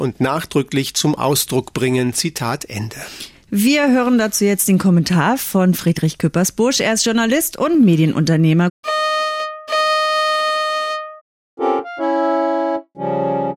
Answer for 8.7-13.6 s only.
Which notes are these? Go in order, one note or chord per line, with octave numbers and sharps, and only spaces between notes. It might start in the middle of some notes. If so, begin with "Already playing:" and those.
D#5
D#5
C4 C#4 F4 G4 A4 A#4
F5
C#4 E4 C#5 E5
C#3 F3 G3 C#4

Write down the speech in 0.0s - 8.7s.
und nachdrücklich zum Ausdruck bringen. Zitat Ende. Wir hören dazu jetzt den Kommentar von Friedrich Küppersbusch. Er ist Journalist und Medienunternehmer.